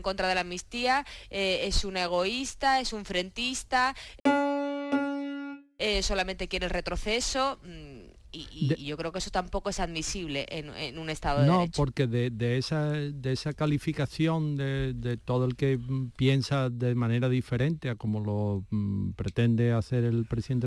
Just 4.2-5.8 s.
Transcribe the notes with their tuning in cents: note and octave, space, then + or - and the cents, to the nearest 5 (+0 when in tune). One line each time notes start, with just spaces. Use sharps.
C#4 +40
C#4 +25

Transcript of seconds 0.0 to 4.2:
contra de la amnistía es un egoísta, es un frentista,